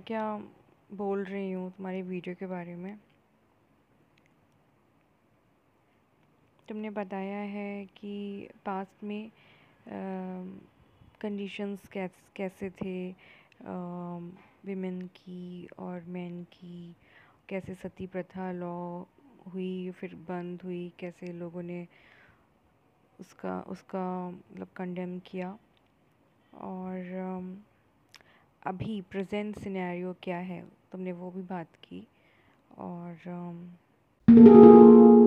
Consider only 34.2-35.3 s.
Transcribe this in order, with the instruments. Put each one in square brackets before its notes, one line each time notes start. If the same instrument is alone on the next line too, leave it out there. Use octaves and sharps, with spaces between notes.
[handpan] A#3
A4
G#4
F#4
F4